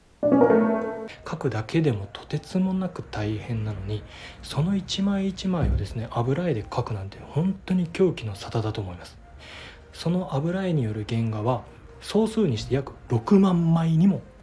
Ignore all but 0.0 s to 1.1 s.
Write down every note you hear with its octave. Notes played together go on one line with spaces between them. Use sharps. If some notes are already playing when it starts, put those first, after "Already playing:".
D4
C#4
A#4
A3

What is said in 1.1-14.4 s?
描くだけでもとてつもなく大変なのにその一枚一枚をですね油絵で描くなんて本当に狂気の沙汰だと思います。その油絵による原画は 総数にして約6万枚にも